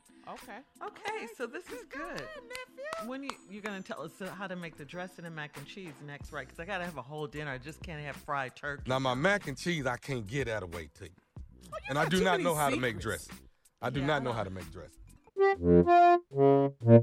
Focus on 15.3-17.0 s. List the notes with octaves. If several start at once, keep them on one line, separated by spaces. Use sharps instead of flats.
G4
F2
F4
C#3
A#2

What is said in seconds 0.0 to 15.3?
okay. Okay, so this is good. When you you're gonna tell us how to make the dressing and mac and cheese next, right? Because I gotta have a whole dinner. I just can't have fried turkey. Now my mac and cheese, I can't get out of way to you, and I do not many know how to make dressing. I do Yeah, not know know. how to make dressing.